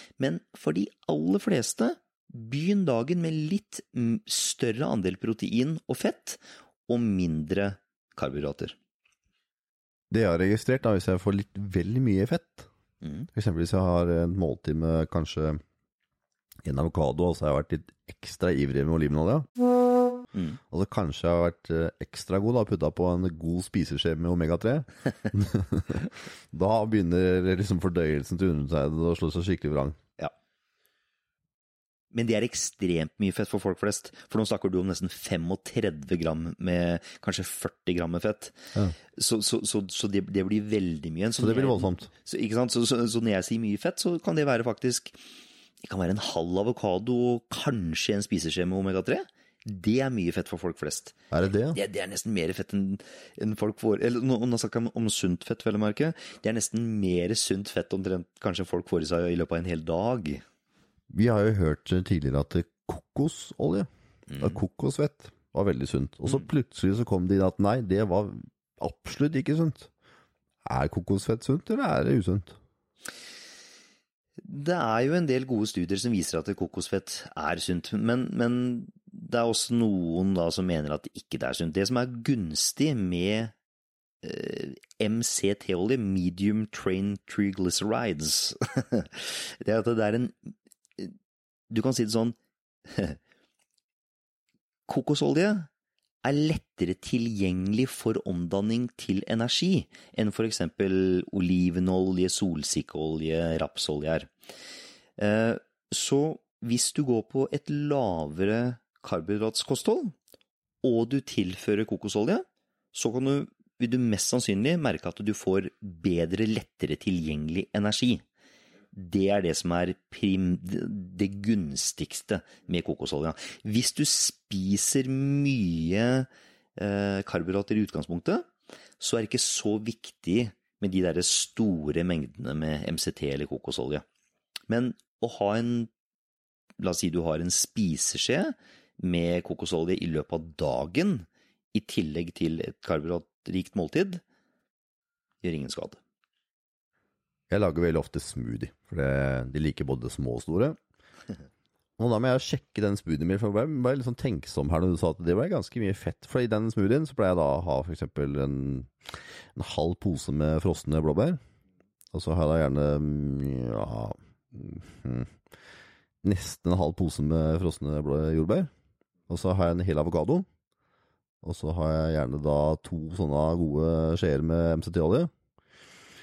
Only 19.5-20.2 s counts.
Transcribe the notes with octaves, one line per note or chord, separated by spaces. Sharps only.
B3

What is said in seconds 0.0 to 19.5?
men for de aller fleste, begynn dagen med litt større andel protein og fett, og mindre karbohydrater. Det jeg har registrert, da, hvis jeg får litt vel mye fett, mm. f.eks. hvis jeg har en måltid med kanskje en avokado, og så har jeg vært litt ekstra ivrig med olivenolja.